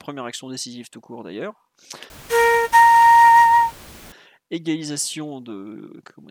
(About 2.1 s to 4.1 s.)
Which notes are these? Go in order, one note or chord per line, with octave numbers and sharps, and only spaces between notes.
A#4
A#5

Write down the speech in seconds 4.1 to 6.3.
Égalisation de